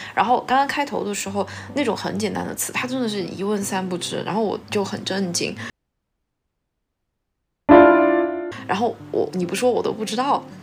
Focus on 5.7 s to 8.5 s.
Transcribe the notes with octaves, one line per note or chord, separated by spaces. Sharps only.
D4 E4 F4 D5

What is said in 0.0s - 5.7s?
然后刚刚开头的时候，那种很简单的词，他真的是一问三不知，然后我就很震惊。